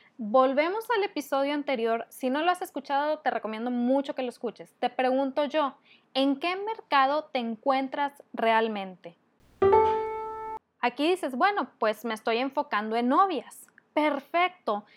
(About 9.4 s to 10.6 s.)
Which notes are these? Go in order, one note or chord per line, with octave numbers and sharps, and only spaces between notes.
G4
A4